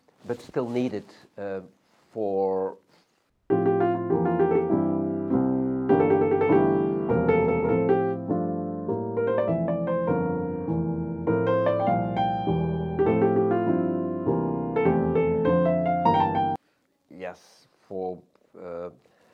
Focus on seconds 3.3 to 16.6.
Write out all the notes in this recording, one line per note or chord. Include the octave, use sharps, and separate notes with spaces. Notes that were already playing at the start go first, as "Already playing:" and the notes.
A2 F3 C4 F4 G4
G4
F4
F4
F2 E3 A#3 G4
F4
G4
A4
G4
G2 E3 G3 C4 E4
C2 C3 G3 C4
G1 G2 E3 A#3 D4 G4
A4
G4
A4
G4
A4
G1 G2 E3 A3 E4 G4
E1 D2 C3 F3 A#3 A#4
A4
A4
A#4
A2 F3 C4 A4
G4
G2 F3 A3 D4 F4
A2 G3 A#3
A#4
C5
D5
F1 F2 E3 E5
D5
C5
G1 F2 D3 A#4
F1 E2 E3
A2 F3 A3 C4 A#4
C5
D5
G5
C2 A#2 F3 F5
G5
E1 E2 E3 G3
G4
A2 F3 A3 C4 A4
G4
G4
F4
G2 F3 C4 E4
D2 C3 E3 G3 A#3
A4
F1 E2 E3 A3 C4 G4
A4
F2 D3 F3 C5
E5
F5
G1 G2 E3 A#3 A#5
G5
A5
G5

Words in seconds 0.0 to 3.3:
but still needed uh, for